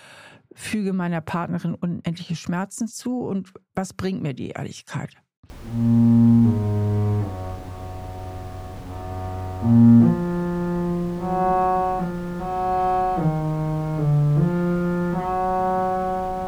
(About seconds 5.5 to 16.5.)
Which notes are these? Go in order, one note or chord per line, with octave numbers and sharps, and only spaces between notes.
A#2
G#2
F#2
F#2
F#2
A#2
F3
F#3
F3
F#3
D#3
D3
F3
F#3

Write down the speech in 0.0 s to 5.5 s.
füge meiner Partnerin unendliche Schmerzen zu und was bringt mir die Ehrlichkeit?